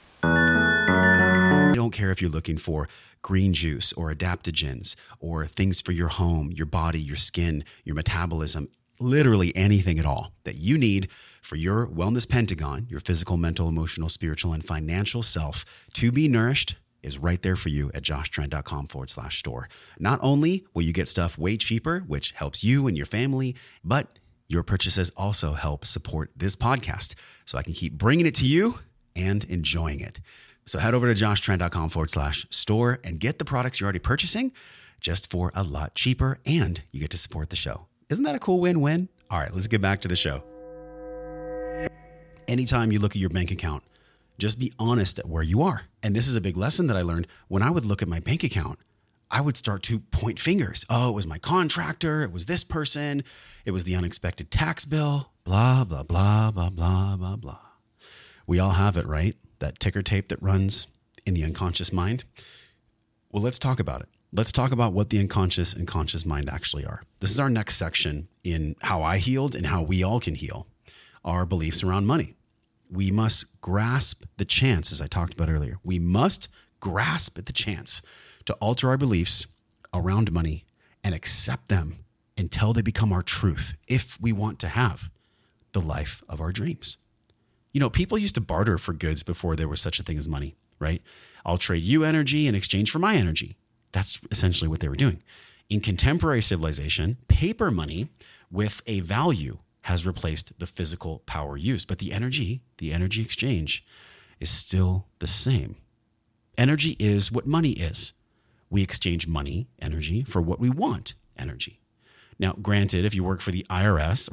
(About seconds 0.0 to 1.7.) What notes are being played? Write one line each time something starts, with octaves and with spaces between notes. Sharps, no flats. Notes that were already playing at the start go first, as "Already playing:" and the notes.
E2 F#6
A6
F#6
A3
F#2 B6
A6
F#6
F#3 A6
B6
D3 A6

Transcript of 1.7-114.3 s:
don't care if you're looking for green juice or adaptogens or things for your home, your body, your skin, your metabolism, literally anything at all that you need for your wellness pentagon, your physical, mental, emotional, spiritual, and financial self to be nourished is right there for you at joshtrent.com forward slash store. Not only will you get stuff way cheaper, which helps you and your family, but your purchases also help support this podcast so I can keep bringing it to you and enjoying it. So head over to joshtrent.com forward slash store and get the products you're already purchasing just for a lot cheaper and you get to support the show. Isn't that a cool win win? All right, let's get back to the show. Anytime you look at your bank account, just be honest at where you are. And this is a big lesson that I learned when I would look at my bank account. I would start to point fingers. Oh, it was my contractor. It was this person. It was the unexpected tax bill. Blah, blah, blah, blah, blah, blah, blah. We all have it, right? That ticker tape that runs in the unconscious mind. Well, let's talk about it let's talk about what the unconscious and conscious mind actually are. This is our next section in how I healed and how we all can heal our beliefs around money. We must grasp the chance, as I talked about earlier. We must grasp the chance to alter our beliefs around money and accept them until they become our truth if we want to have the life of our dreams. You know, people used to barter for goods before there was such a thing as money, right? I'll trade you energy in exchange for my energy. That's essentially what they were doing. In contemporary civilization, paper money with a value has replaced the physical power used, but the energy, the energy exchange, is still the same. Energy is what money is. We exchange money, energy, for what we want, energy. Now, granted, if you work for the IRS